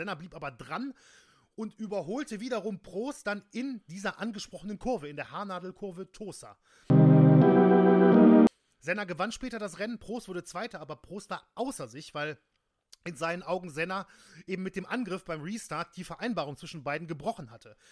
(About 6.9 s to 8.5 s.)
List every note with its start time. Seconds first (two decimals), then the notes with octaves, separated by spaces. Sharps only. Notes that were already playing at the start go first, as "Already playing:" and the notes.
Already playing: C3 D#3 G3
7.41 F#3 B3 E4 G4
8.12 G3 A#3 D#4